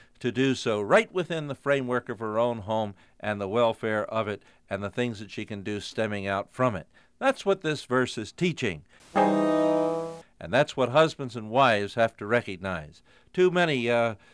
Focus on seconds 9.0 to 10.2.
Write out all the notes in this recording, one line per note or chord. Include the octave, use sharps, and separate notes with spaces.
E3 G3 D#4 G#4 C5 G5 G#5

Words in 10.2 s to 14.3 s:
and that's what husbands and wives have to recognize. Too many uh,